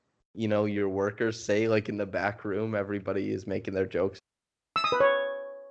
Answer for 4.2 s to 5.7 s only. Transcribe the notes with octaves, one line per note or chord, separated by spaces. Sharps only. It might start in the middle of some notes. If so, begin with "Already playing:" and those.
E6
D#6
B4
C#5